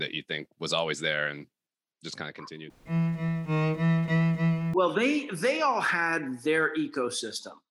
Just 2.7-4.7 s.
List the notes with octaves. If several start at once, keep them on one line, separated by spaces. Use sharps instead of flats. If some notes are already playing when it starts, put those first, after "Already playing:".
E3
E3
D#3
E3
E3
E3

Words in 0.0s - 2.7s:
that you think was always there and just kind of continued?